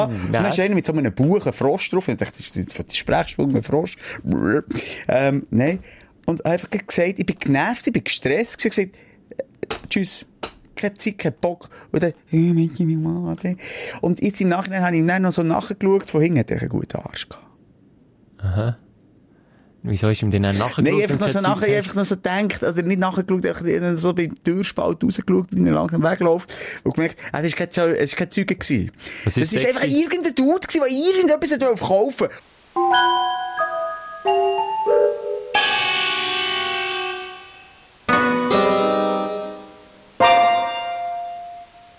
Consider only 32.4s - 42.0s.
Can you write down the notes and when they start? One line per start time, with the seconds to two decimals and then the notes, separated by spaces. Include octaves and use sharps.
32.76 F4 G5 C6
32.91 F#5 B5 F#6 G#6 G7
33.57 E5 D#6 G#6
34.25 G4 F5 G#5 F7
34.58 A5
34.86 G#4 A#4 B4 D5
35.55 F#4 G4 G#5
38.09 B3 F#4 B4
38.51 G3 C4 G4 G#4 D#5
38.81 D#4
40.20 C5 F5 A#5 D6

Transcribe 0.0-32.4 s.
Und dann ist einer mit so einem Buch, ein Frosch drauf. Und ich dachte, das ist der Sprechstunde, ein Frosch. Ähm, nein. Und einfach gesagt, ich bin genervt, ich bin gestresst. Ich gesagt, äh, tschüss keine Zeit, keinen Bock. Und dann, Und jetzt im Nachhinein habe ich ihm dann noch so nachgeschaut, von hinten hat er einen guten Arsch gehabt. Aha. Wieso ist ihm denn dann nachgeschaut? Nein, einfach noch so nachher, einfach noch so gedacht, also nicht nachgeschaut, einfach so bei Türspalt rausgeschaut, wie er langsam wegläuft, und gemerkt, es ist kein, es ist kein Zeuge gewesen. Was ist es ist einfach irgendein Dude gewesen, der irgendetwas verkaufen wollte.